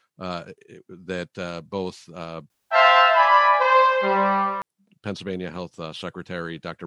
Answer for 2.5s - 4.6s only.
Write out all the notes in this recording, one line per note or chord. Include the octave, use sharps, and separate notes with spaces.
C5 E5 F5 G5 A5
D5 G#5 B5
C5
G3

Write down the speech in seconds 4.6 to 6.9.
Pennsylvania Health uh, Secretary Dr.